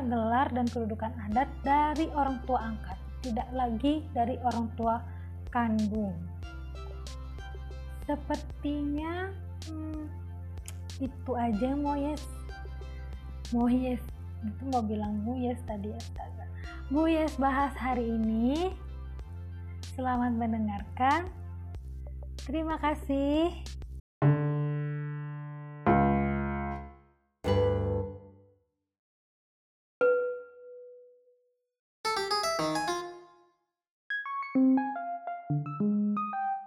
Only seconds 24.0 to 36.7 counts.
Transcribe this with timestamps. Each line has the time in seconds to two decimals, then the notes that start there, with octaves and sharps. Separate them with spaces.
24.22 D3
25.87 C#2
27.44 D2 G2 B4
30.01 B4
32.05 A4
32.17 G4
32.31 G#4
32.44 E5
32.59 D#3
32.75 G#5
32.88 F4
34.10 G#6
34.26 C#6
34.43 C#7
34.55 C4
34.77 G#5
34.96 F5
35.27 F5
35.50 D3
35.66 E6
35.80 G#3
36.17 D#6
36.33 G5